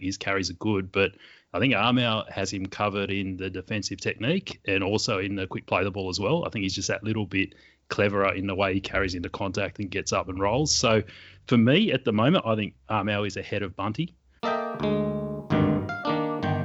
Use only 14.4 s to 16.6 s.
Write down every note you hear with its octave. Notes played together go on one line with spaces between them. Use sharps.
A#3 A4 D#5 E5 G5
D2 G#3
G#1 D2 G2 D#3
F5
D#3 A#3 D4
G1 D#3 G5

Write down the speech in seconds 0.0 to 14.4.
His carries are good, but I think Armour has him covered in the defensive technique and also in the quick play the ball as well. I think he's just that little bit cleverer in the way he carries into contact and gets up and rolls. So for me at the moment, I think Armour is ahead of Bunty.